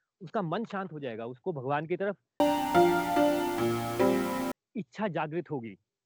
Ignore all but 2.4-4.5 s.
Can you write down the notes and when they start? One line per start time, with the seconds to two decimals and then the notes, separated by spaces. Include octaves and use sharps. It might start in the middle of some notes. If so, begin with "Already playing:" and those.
Already playing: D4 G5 A#5
2.75 F3 F5
3.16 D4
3.58 A#2
4.00 G3 C4